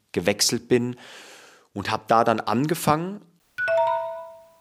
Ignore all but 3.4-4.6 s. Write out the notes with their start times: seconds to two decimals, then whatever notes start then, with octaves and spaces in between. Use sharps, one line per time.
3.58 F#6
3.68 E5
3.77 A#5
3.87 B5